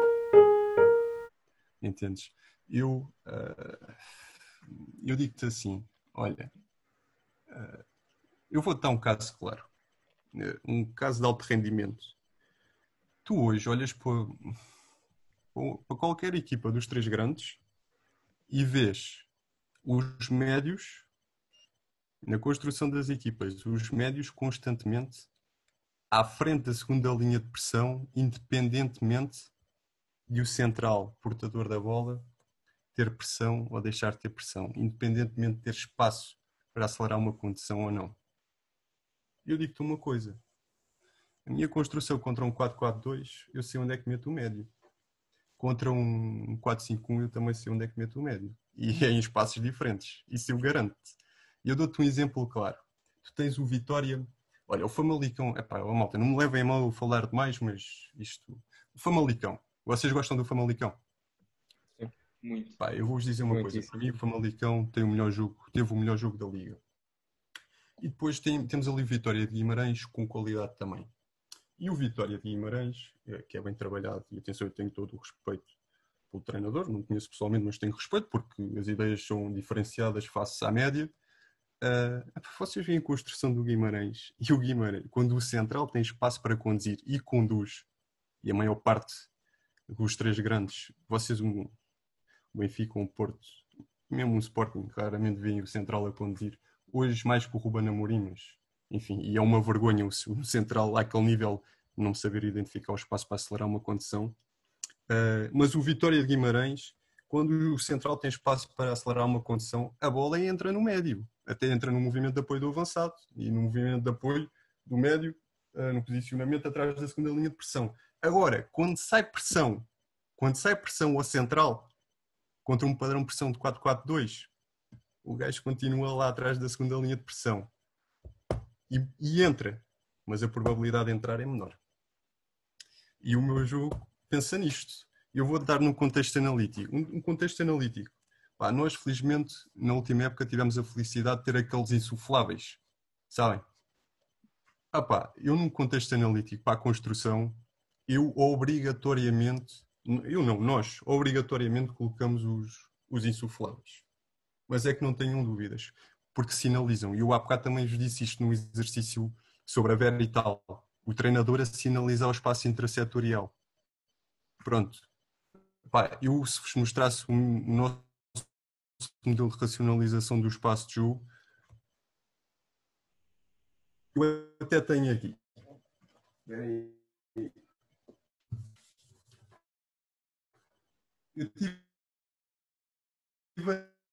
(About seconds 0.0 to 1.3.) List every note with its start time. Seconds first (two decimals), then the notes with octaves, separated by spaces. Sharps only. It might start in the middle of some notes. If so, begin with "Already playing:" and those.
Already playing: A#4
0.33 G#4
0.77 A#4